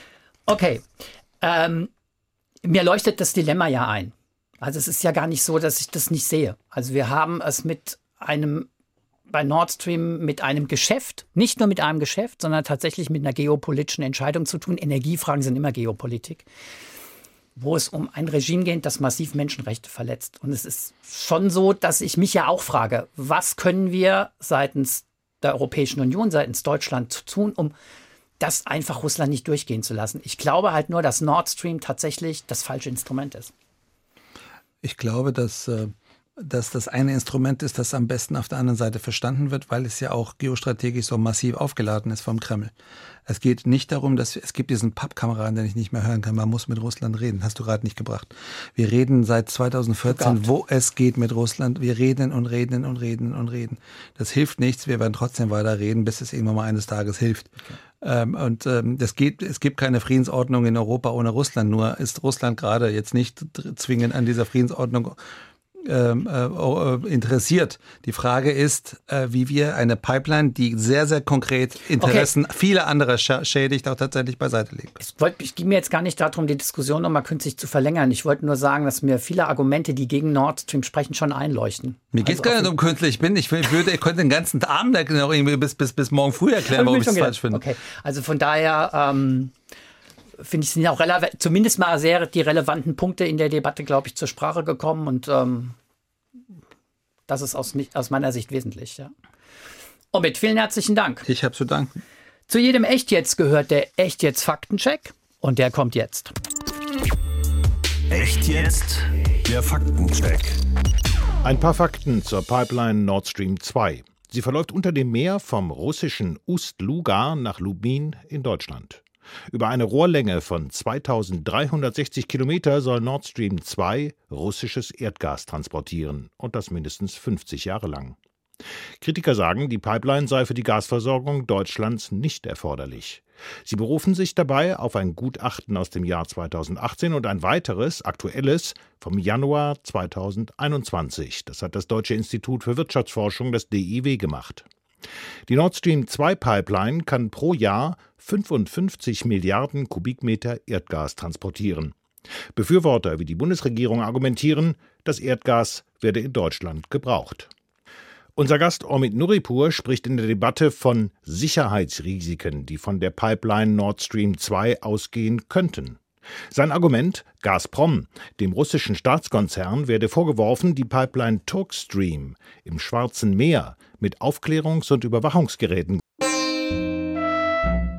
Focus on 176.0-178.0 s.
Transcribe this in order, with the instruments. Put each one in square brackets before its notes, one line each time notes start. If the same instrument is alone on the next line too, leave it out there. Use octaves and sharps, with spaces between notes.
[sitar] C4 [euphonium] D#4
[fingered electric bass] F2
[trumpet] E5
[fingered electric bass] B1 F3